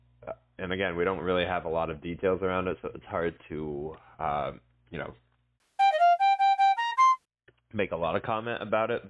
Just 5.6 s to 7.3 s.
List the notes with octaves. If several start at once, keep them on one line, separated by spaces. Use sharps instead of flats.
G5
D#5
F5
G5
G5
G5
A#5
C6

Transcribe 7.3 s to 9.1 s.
make a lot of comment about it.